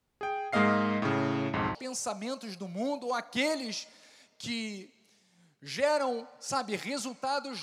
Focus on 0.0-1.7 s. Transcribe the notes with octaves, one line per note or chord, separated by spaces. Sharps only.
G#4 G5
G#2 G#3 A#3 D#5 F5 C7
A2 C#3
B1 F2 G#2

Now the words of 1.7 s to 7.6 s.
pensamentos do mundo ou aqueles que geram, sabe, resultados